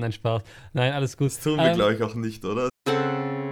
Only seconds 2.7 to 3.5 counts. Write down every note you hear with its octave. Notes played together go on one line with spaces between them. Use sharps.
C#3 C4 A4 F#5